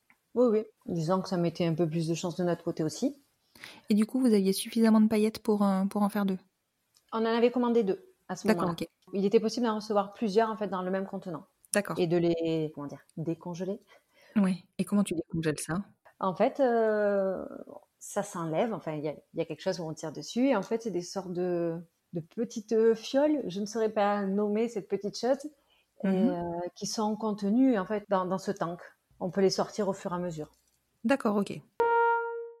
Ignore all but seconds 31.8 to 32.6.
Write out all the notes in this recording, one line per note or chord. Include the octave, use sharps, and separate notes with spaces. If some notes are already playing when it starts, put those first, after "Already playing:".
Already playing: A#4